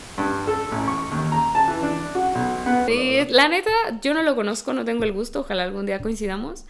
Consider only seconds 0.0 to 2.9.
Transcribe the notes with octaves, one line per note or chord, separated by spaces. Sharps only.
G2
A4
A1
C#6
D#2
A#5
A5
E3
D4
F#4
B1
B3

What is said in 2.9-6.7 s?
la Sí, la neta, yo no lo conozco, no tengo el gusto, ojalá algún día coincidamos.